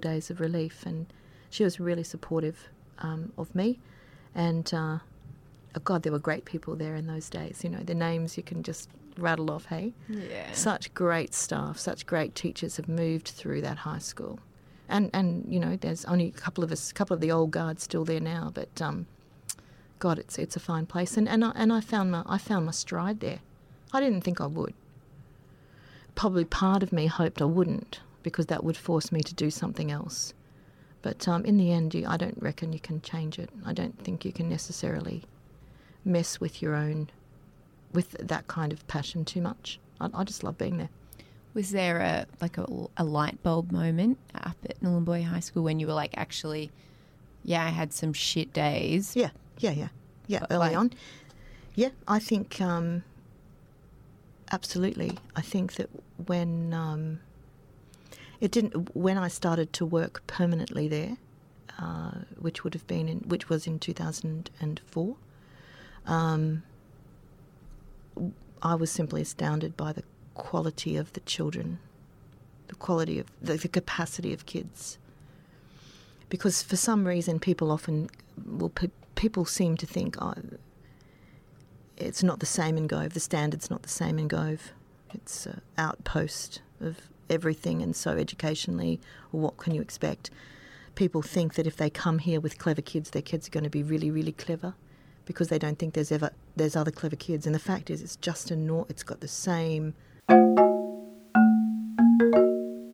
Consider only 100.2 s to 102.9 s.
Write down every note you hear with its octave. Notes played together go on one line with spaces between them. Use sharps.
A3 F4 C5 E5 F#5
F#4 D#5 G#5
A3
A#3
A#4
F#4 D#5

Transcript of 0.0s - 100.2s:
of days of relief, and she was really supportive um, of me, and uh, oh God, there were great people there in those days. You know, the names you can just rattle off. Hey, Yeah. such great staff, such great teachers have moved through that high school, and and you know, there's only a couple of us, a couple of the old guard still there now, but um, God, it's it's a fine place, and and I, and I found my I found my stride there. I didn't think I would. Probably part of me hoped I wouldn't because that would force me to do something else. But um, in the end, you, I don't reckon you can change it. I don't think you can necessarily mess with your own, with that kind of passion too much. I, I just love being there. Was there a like a, a light bulb moment up at Nhulunbuy High School when you were like, actually, yeah, I had some shit days. Yeah, yeah, yeah, yeah. But, Early like- on, yeah. I think um, absolutely. I think that when um, it didn't, when I started to work permanently there, uh, which would have been in, which was in two thousand and four, um, I was simply astounded by the quality of the children, the quality of the, the capacity of kids. Because for some reason people often well pe- people seem to think oh, it's not the same in Gove the standard's not the same in Gove. It's an outpost of everything and so educationally what can you expect? People think that if they come here with clever kids their kids are going to be really really clever because they don't think there's ever there's other clever kids. And the fact is it's just a nor- it's got the same